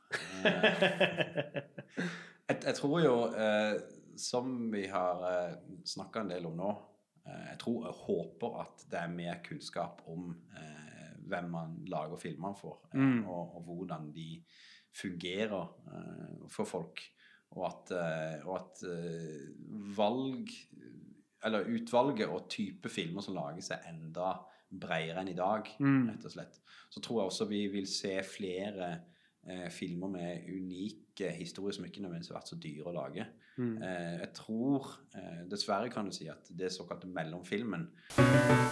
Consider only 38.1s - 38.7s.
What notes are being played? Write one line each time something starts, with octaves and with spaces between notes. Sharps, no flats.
B2 C#4
B2 D4
B2 A4